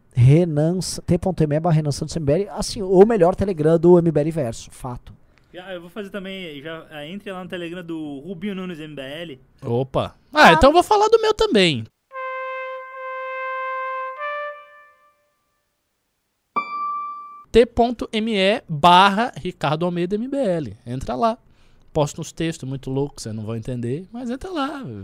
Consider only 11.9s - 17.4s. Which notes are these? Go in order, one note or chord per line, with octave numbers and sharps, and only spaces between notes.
C5
C5
D5
D6